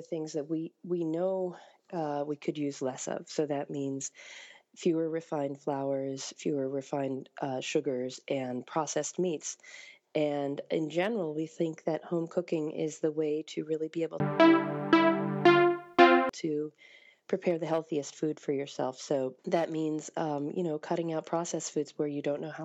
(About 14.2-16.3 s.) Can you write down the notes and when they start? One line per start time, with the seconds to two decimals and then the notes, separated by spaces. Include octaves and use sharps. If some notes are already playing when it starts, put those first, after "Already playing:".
Already playing: D3 G3
14.40 E4
14.93 E4
15.45 F4
15.99 C4 F4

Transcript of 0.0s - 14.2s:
things that we we know uh, we could use less of. So that means fewer refined flours, fewer refined uh, sugars, and processed meats. And in general, we think that home cooking is the way to really be able